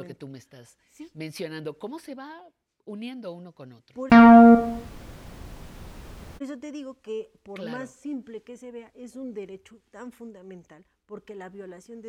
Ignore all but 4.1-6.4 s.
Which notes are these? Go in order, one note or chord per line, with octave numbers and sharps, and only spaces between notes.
A#3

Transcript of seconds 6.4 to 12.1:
eso te digo que por Claro. más simple que se vea, es un derecho tan fundamental, porque la violación de